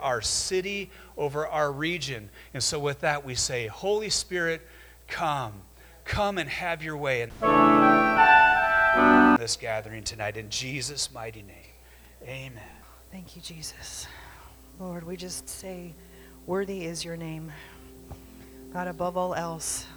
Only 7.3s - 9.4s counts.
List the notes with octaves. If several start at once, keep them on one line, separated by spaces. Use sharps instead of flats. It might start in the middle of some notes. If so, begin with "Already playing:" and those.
C#3 E3 A3 D4 C#5 E5
E5 G5
F#5 A5
E5 G5
G2 F#3 B3 D4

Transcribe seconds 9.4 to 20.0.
this gathering tonight in Jesus' mighty name. Amen. Thank you, Jesus. Lord, we just say, Worthy is your name. God, above all else,